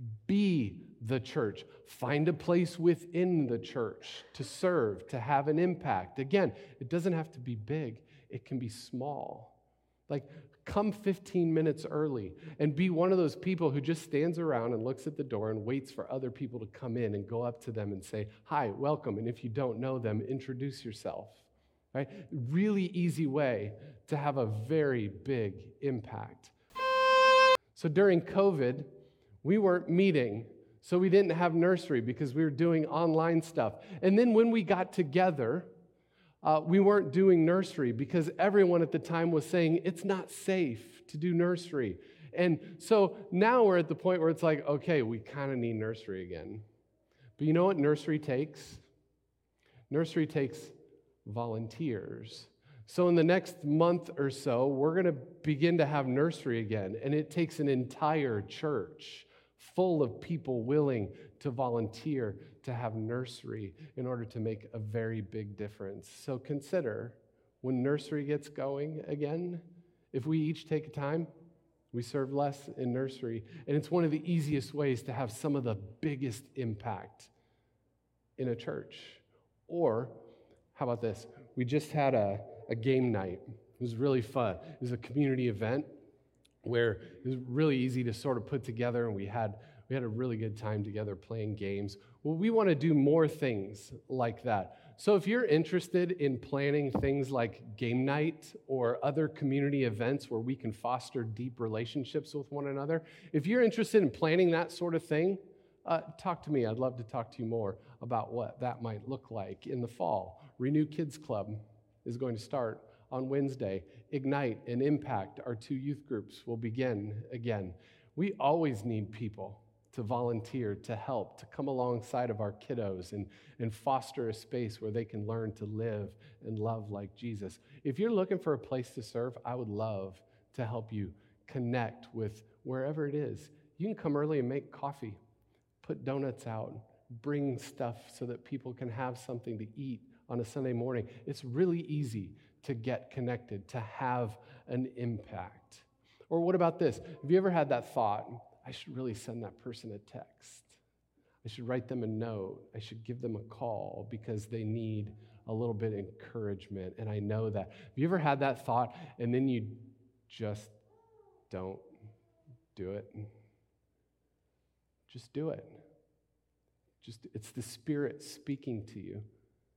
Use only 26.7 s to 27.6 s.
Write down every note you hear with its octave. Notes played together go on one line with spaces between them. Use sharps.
C5